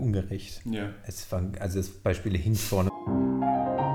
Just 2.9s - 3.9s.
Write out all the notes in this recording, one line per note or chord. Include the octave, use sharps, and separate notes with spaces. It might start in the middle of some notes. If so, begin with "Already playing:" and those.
Already playing: G#5 C6
C2 C3 G3
F5 G#5
D#5 G5
C5 D#5
C#3 G5 A#5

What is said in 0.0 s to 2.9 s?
ungerecht. Ja. Es waren, also das Beispiele hinten, vorne